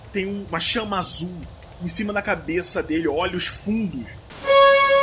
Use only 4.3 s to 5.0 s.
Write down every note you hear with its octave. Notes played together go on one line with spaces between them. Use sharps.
C#5